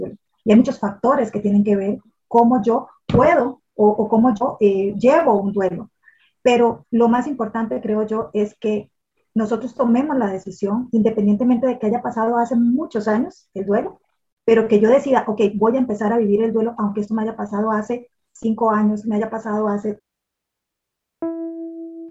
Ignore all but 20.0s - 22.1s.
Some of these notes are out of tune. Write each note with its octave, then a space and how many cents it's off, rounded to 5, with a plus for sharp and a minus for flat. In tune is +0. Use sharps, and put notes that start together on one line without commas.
E4 +5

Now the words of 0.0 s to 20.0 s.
duelo. Y hay muchos factores que tienen que ver cómo yo puedo o, cómo yo eh, llevo un duelo. Pero lo más importante, creo yo, es que nosotros tomemos la decisión, independientemente de que haya pasado hace muchos años el duelo, pero que yo decida, ok, voy a empezar a vivir el duelo, aunque esto me haya pasado hace cinco años, me haya pasado hace